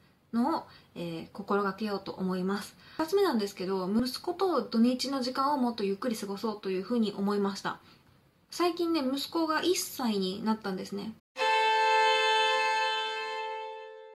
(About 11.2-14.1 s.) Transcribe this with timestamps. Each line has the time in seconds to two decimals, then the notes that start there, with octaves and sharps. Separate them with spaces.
11.36 A4 C5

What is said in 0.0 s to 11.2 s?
のを、えー心がけようと思います。二つ目なんですけど、息子と土日の時間をもっとゆっくり過ごそうというふうに思いました。最近ね、息子が1歳になったんですね。